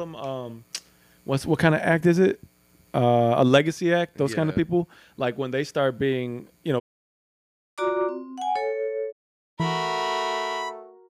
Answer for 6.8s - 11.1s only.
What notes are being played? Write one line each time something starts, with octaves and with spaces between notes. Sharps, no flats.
F4 F#4 D5 A#5 D6
C4
F#5 G#5
A4 C#5
E3 A3 F#4 A#4 B5